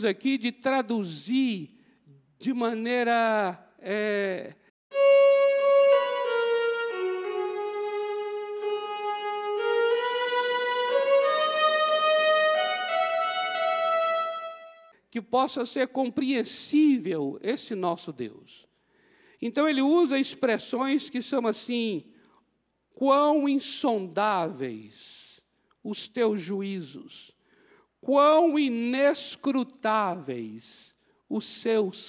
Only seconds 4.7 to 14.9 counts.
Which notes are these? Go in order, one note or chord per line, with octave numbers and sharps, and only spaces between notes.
C#5
C#5
B4
A#4
F#4
G#4
G#4
A#4
B4
C#5
D#5
D#5
F#5
E5
F#5
E5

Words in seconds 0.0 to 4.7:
aqui de traduzir de maneira é,